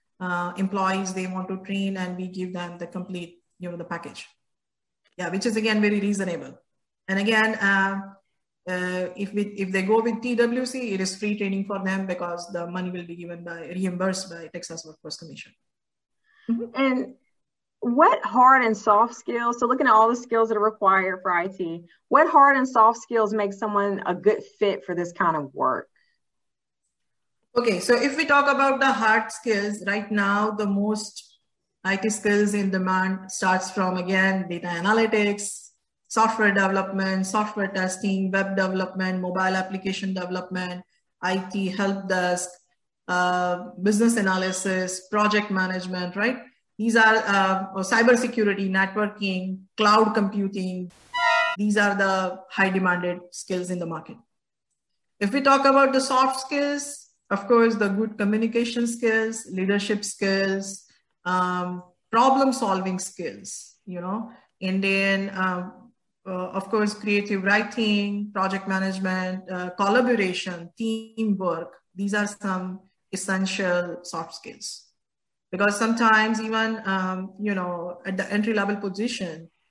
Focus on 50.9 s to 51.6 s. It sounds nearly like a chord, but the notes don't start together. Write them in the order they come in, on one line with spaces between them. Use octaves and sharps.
B5 F5 A#5 E5 D#6